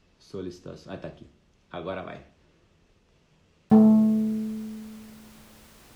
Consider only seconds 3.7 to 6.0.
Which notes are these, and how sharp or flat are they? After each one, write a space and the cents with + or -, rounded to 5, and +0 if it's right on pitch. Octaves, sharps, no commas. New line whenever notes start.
A3 -20